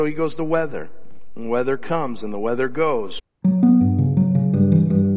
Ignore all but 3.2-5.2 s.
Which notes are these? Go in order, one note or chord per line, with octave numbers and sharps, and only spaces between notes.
F#3
B3
G2
C#3
F#3
C#3
G2
E3
G2